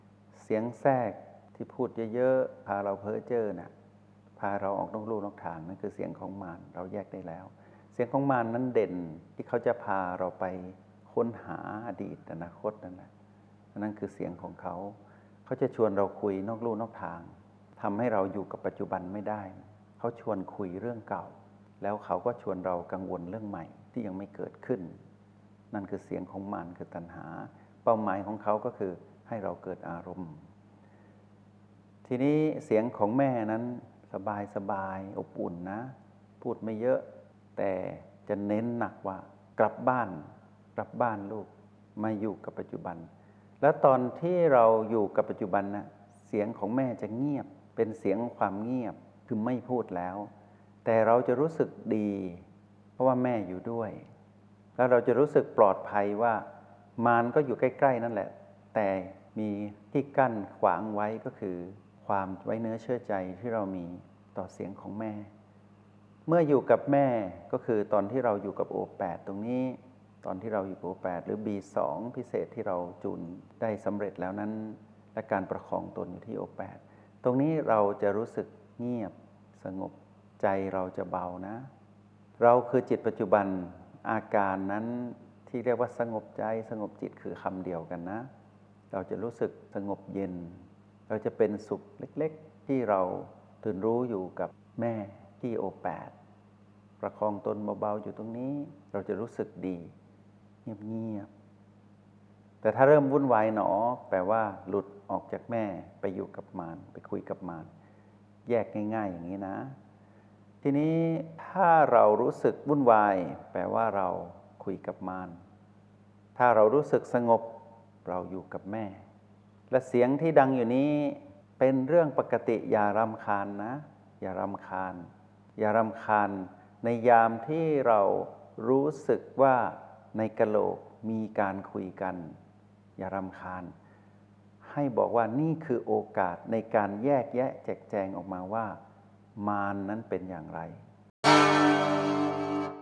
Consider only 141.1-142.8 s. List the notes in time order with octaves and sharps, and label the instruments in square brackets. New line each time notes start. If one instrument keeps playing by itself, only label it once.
[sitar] G2 D3 A3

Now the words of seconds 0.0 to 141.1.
เสียงแทรกที่พูดเยอะๆพาเราเพ้อเจ้อนะ่ะพาเราออกนอกลู่นอกทางนั่นคือเสียงของมารเราแยกได้แล้วเสียงของมารนั้นเด่นที่เขาจะพาเราไปค้นหาอดีตอนาคตนั่นแหละนั่นคือเสียงของเขาเขาจะชวนเราคุยนอกลู่นอกทางทำให้เราอยู่กับปัจจุบันไม่ได้เขาชวนคุยเรื่องเก่าแล้วเขาก็ชวนเรากังวลเรื่องใหม่ที่ยังไม่เกิดขึ้นนั่นคือเสียงของมารคือตัณหาเป้าหมายของเขาก็คือให้เราเกิดอารมณ์ทีนี้เสียงของแม่นั้นสบายสบายอบอุ่นนะพูดไม่เยอะแต่จะเน้นหนักว่ากลับบ้านกลับบ้านลูกมาอยู่กับปัจจุบันแล้วตอนที่เราอยู่กับปัจจุบันนะเสียงของแม่จะเงียบ เป็นเสียงความเงียบคือไม่พูดแล้วแต่เราจะรู้สึกดีเพราะว่าแม่อยู่ด้วยแล้วเราจะรู้สึกปลอดภัยว่ามารก็อยู่ใกล้ๆ นั่นแหละแต่มีที่กั้นขวางไว้ก็คือความไว้เนื้อเชื่อใจที่เรามีต่อเสียงของแม่เมื่ออยู่กับแม่ก็คือตอนที่เราอยู่กับโอแปดตรงนี้ ตอนที่เราอยู่โอแปดหรือ B2 พิเศษที่เราจูนได้สำเร็จแล้วนั้นและการประคองตนอยู่ที่โอแปดตรงนี้เราจะรู้สึกเงียบสงบใจเราจะเบานะเราคือจิตปัจจุบันอาการนั้นที่เรียกว่าสงบใจสงบจิตคือคำเดียวกันนะเราจะรู้สึกสงบเย็นเราจะเป็นสุขเล็กๆ ที่เราตื่นรู้อยู่กับแม่ที่โอแปดประคองตนเบาๆอยู่ตรงนี้เราจะรู้สึกดีเงียบๆแต่ถ้าเริ่มวุ่นวายหนอแปลว่าหลุดออกจากแม่ไปอยู่กับมารไปคุยกับมารแยกง่าย ๆ อย่างนี้นะทีนี้ถ้าเรารู้สึกวุ่นวายแปลว่าเราคุยกับมารถ้าเรารู้สึกสงบเราอยู่กับแม่และเสียงที่ดังอยู่นี้เป็นเรื่องปกติอย่ารำคาญนะอย่ารำคาญอย่ารำคาญในยามที่เรารู้สึกว่าในกะโหลกมีการคุยกันอย่ารำคาญให้บอกว่านี่คือโอกาสในการแยกแยะแจกแจงออกมาว่ามารนนั้นเป็นอย่างไร